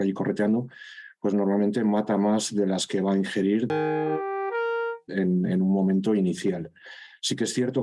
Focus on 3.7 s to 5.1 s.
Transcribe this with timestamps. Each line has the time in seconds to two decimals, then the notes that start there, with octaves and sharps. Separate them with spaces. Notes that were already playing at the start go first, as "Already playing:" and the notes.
Already playing: D#3 G#4
4.06 G4
4.51 A#4